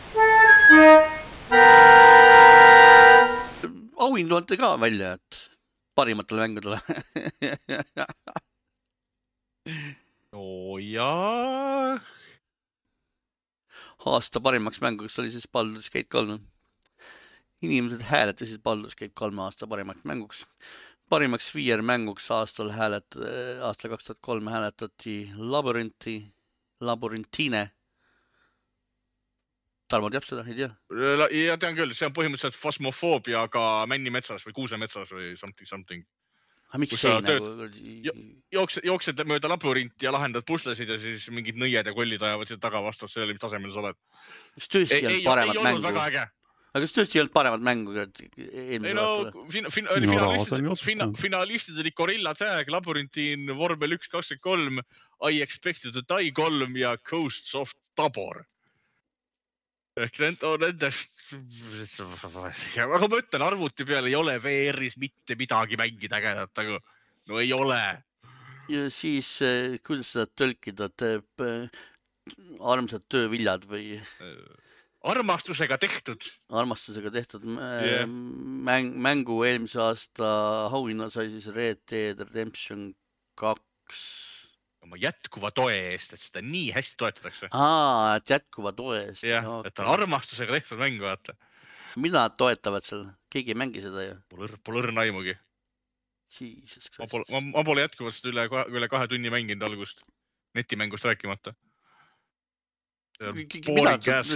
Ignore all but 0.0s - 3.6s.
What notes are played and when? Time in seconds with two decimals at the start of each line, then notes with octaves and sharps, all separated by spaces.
0.15 A4
0.46 G#6
0.69 D#4
1.52 B3 A#4 G5 A#5 B5 F6